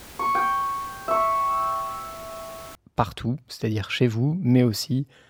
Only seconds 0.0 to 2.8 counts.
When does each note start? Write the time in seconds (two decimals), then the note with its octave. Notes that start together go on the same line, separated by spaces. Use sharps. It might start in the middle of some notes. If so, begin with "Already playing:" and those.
0.19 C#6
0.35 G5
1.08 E5 C#6